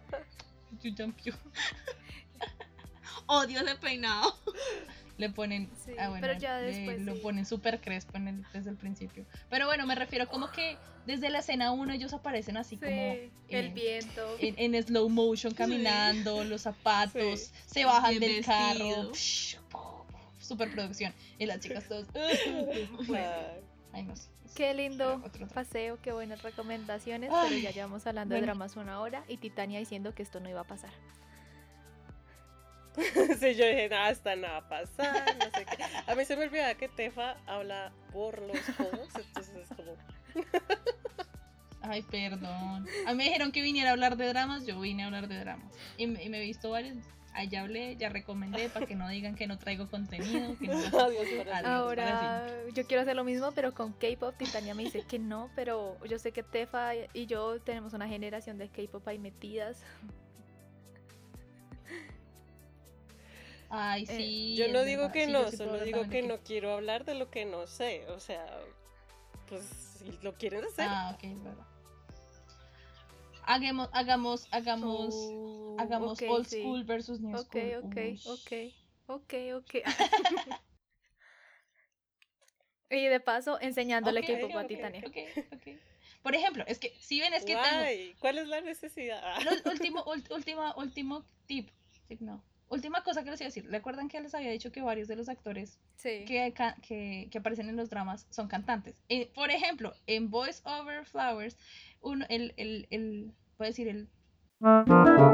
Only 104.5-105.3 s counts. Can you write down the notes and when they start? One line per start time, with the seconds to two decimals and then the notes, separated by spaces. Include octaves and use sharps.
104.64 A3
104.87 F3 B3 D4 A#4
105.05 D4 E4 E5
105.18 C#3 C#4 G4 A4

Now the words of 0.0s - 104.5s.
you. Odio ese peinado. Le ponen. Sí, ah, bueno, pero ya le- después lo sí. ponen súper crespo en el- desde el principio. Pero bueno, me refiero como que desde la escena 1 ellos aparecen así Sí, como. el viento. en, en slow motion caminando, los zapatos, Sí. se bajan Bien del vestido. carro. Super producción. Y las chicas todas. Ay, Ay, no sé. Qué lindo Otro, otro. paseo, qué buenas recomendaciones, Ay, pero ya llevamos hablando de bueno. dramas una hora y Titania diciendo que esto no iba a pasar. sí, yo dije, nada, hasta nada pasar, no sé qué. A mí se me olvidaba que Tefa habla por los codos, entonces es como... Ay, perdón. A mí me dijeron que viniera a hablar de dramas, yo vine a hablar de dramas. Y me, y me he visto varios. Ahí ya hablé, ya recomendé para que no digan que no traigo contenido. Que no... Adiós, Adiós. Ahora yo quiero hacer lo mismo, pero con K-pop. Titania me dice que no, pero yo sé que Tefa y yo tenemos una generación de K-pop ahí metidas. Ay, Eh, sí. Yo es no digo verdad. que Sí, no, yo solo digo que no quiero hablar de lo que no sé, o sea, pues si lo quieren hacer. Ah, ok, es verdad. Hagamos, hagamos, hagamos, Oh, hagamos ok, old sí. school versus new Ok, school. ok, Ush. ok, ok, ok. y de paso, enseñándole Ok, K-pop a ok, Titania. Ok, ok. Por ejemplo, es que si ven, es que tengo. Guay, ¿Cuál es la necesidad? Último, última, último tip. Tip no. Última cosa que les iba a decir. ¿Recuerdan que les había dicho que varios de los actores Sí. que, que, que aparecen en los dramas son cantantes? Eh, por ejemplo, en Voice Over Flowers, uno, el, el, el, puedo decir el